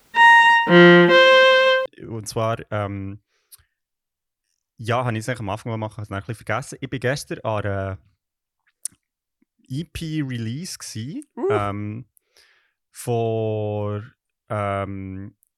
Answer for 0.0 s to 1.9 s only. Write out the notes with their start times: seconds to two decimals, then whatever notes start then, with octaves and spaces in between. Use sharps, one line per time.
0.16 A#5
0.69 F3
1.11 C5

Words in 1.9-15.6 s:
Ähm, und zwar, ähm, ja, habe ich es eigentlich am Anfang machen, habe es ein bisschen vergessen. Ich bin gestern an einer EP-Release gsi ähm, von ähm,